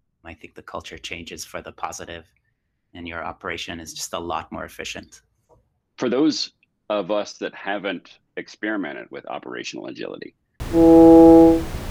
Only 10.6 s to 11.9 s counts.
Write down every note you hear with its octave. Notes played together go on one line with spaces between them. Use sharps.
E3